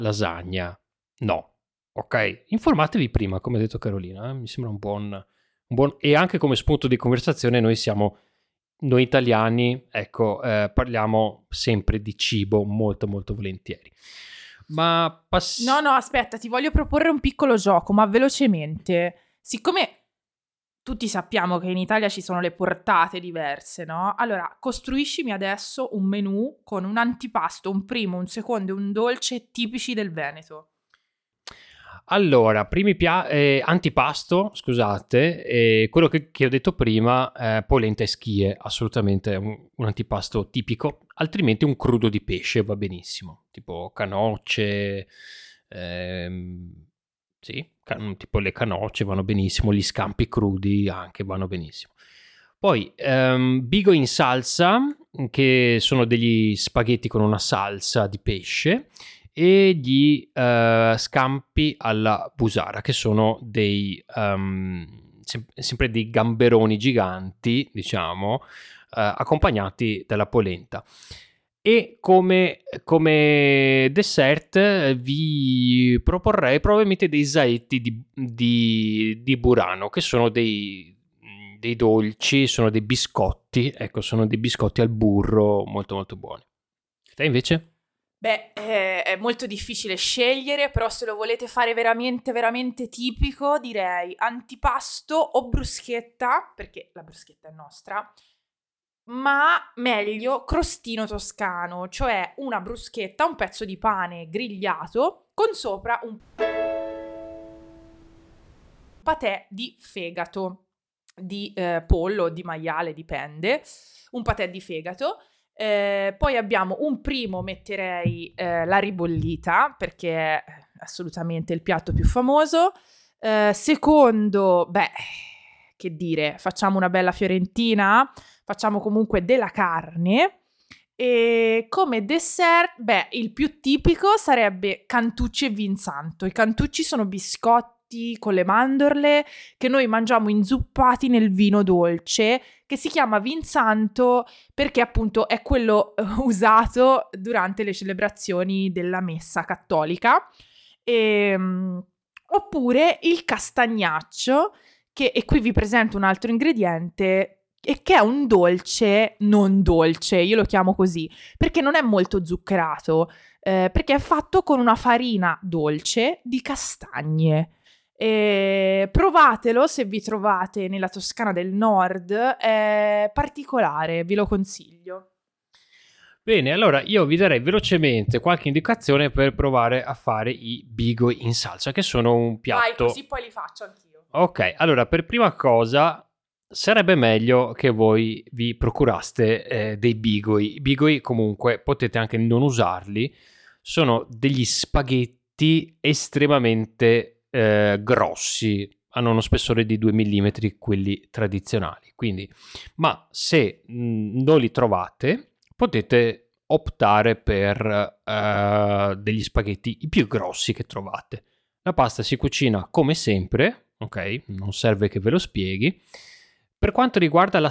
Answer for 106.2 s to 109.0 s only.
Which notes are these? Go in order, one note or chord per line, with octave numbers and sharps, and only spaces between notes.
E4 A4 C#5 E5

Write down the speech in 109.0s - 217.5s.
patè di fegato, di eh, pollo o di maiale, dipende, un patè di fegato. Eh, poi abbiamo un primo, metterei eh, la ribollita, perché assolutamente il piatto più famoso. Eh, secondo, beh, che dire, facciamo una bella fiorentina, facciamo comunque della carne. E come dessert, beh, il più tipico sarebbe cantucci e vinsanto. I cantucci sono biscotti con le mandorle che noi mangiamo inzuppati nel vino dolce che si chiama vinsanto perché appunto è quello usato durante le celebrazioni della messa cattolica. E, ehm, oppure il castagnaccio che, e qui vi presento un altro ingrediente, e che è un dolce non dolce, io lo chiamo così, perché non è molto zuccherato, eh, perché è fatto con una farina dolce di castagne. E provatelo se vi trovate nella Toscana del Nord, è particolare, ve lo consiglio. Bene, allora io vi darei velocemente qualche indicazione per provare a fare i bigoi in salsa, che sono un piatto. Vai, così poi li faccio anch'io. Ok, allora per prima cosa sarebbe meglio che voi vi procuraste eh, dei bigoi. I bigoi comunque potete anche non usarli, sono degli spaghetti estremamente eh, grossi, hanno uno spessore di 2 mm quelli tradizionali, quindi ma se mh, mm, non li trovate potete optare per uh, degli spaghetti i più grossi che trovate. La pasta si cucina come sempre ok? Non serve che ve lo spieghi. Per quanto riguarda la